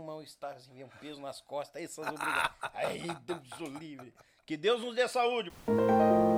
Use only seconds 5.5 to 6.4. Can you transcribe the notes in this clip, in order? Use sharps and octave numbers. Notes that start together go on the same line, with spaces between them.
A2 A#4
C5
A3 G5
D#5
F3 D#5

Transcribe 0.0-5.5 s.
mal-estar, assim, um peso nas costas. Essas obrigações. Ai, Deus o livre. Que Deus nos dê saúde.